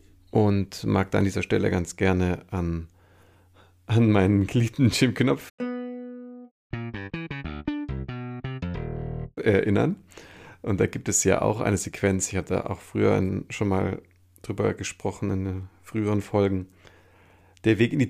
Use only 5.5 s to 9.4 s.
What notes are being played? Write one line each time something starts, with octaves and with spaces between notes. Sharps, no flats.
B3
A#2
G2
E3
C#3
D2
D4
C2
B2
C3
F2
D#1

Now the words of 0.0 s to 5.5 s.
und mag da an dieser Stelle ganz gerne an, an meinen geliebten Jim Knopf